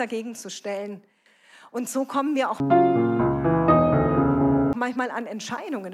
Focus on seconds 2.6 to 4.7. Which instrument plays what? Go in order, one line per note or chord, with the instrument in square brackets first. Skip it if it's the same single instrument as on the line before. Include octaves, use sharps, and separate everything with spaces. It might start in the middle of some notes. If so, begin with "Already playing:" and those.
Already playing: [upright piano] C#3
F#3 F4 F5
A#2
C#2
E3
E1 D#4 D#5
D2
C#3
C#3